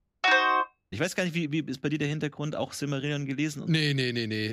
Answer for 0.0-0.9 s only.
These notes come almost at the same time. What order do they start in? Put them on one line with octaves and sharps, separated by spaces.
F#4 D#4 C5